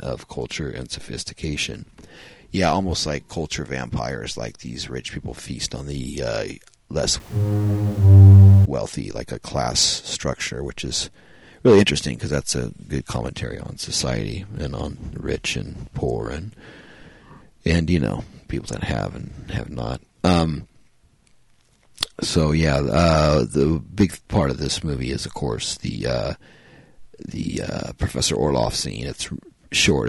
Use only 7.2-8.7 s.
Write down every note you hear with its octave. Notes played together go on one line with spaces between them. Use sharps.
G#2
G2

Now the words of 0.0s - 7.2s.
of culture and sophistication. Yeah, almost like culture vampires, like these rich people feast on the uh, less